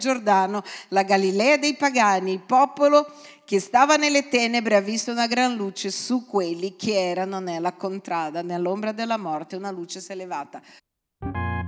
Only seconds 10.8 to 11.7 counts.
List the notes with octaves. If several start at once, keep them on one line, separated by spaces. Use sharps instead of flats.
D1 F#2 C#4 G4
F2 A#2 G#5 C6